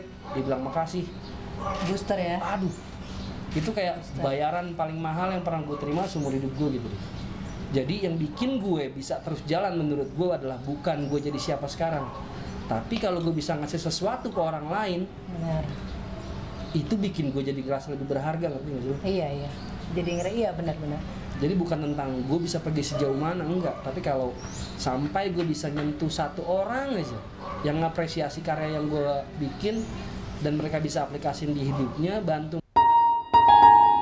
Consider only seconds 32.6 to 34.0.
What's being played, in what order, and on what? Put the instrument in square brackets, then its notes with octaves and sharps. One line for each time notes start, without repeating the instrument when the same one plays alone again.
[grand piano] A#5
A#5
G#5
A#5